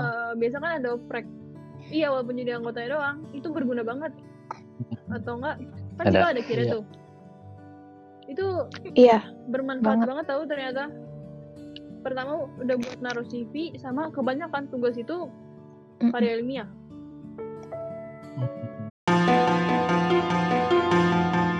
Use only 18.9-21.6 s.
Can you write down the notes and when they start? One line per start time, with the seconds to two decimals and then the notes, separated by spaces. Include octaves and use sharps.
19.07 F3
19.28 B3
19.47 F3
19.69 B3
19.89 F3
20.10 F4
20.30 F3
20.51 B3
20.71 F4
20.91 F3
21.12 F3
21.33 F3